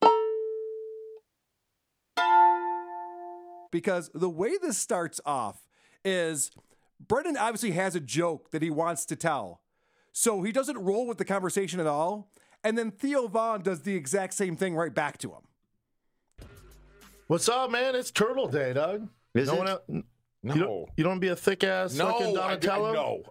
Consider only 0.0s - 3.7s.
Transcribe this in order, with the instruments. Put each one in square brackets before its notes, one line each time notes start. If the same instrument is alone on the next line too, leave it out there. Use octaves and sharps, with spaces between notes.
[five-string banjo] A4 A#5
[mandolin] F4 A5 B5